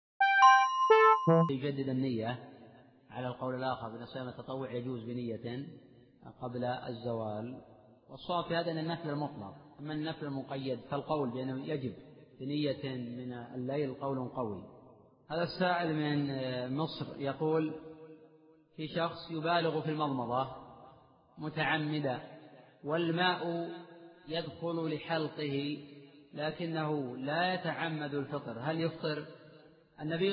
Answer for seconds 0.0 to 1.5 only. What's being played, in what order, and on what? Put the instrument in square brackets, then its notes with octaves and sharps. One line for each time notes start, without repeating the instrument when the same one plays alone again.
[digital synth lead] G5
[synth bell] C6
[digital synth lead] A4
E3